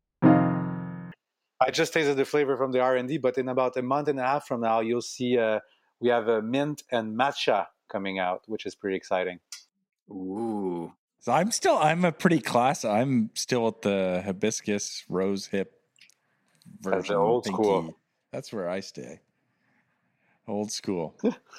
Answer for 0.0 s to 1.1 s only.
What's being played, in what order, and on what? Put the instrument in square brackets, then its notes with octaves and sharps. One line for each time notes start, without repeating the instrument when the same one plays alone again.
[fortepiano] F2 C3 D#3 D#5 F5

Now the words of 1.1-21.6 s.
I just tasted the flavor from the R and D. But in about a month and a half from now, you'll see uh, we have a mint and matcha coming out, which is pretty exciting. Ooh. So I'm still I'm a pretty class. I'm still at the hibiscus rose hip version. That's old pinky. school. That's where I stay. Old school.